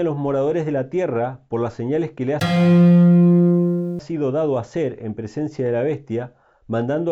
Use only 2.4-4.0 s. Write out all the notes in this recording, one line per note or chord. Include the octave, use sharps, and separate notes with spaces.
F3